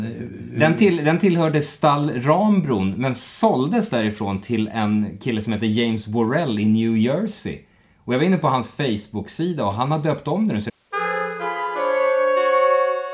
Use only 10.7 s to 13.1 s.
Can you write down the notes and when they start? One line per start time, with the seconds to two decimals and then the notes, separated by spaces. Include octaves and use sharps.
10.93 F3 G#4 A4 B4
11.40 F4 G#4 G#5 B5
11.76 D4 C5 C#5
12.37 F#4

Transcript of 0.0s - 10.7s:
eh, Den, till, den tillhörde stall Rambron, men såldes därifrån till en kille som heter James Worrell i New Jersey. Och jag var inne på hans Facebook-sida och han har döpt om den nu, så